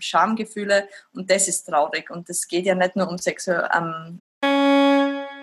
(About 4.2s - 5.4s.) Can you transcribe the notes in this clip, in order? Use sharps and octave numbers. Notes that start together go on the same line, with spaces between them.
C#4